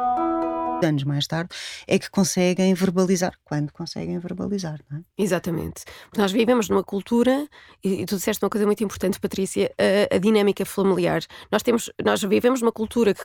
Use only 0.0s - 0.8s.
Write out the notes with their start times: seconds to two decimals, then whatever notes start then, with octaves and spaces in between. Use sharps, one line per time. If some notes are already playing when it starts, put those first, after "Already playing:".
Already playing: B3
0.17 E4
0.42 B4
0.66 B3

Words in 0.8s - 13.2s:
anos mais tarde, é que conseguem verbalizar. Quando conseguem verbalizar, não é? Exatamente. Nós vivemos numa cultura, e, tu disseste uma coisa muito importante, Patrícia, a, a dinâmica familiar. Nós, temos, nós vivemos numa cultura que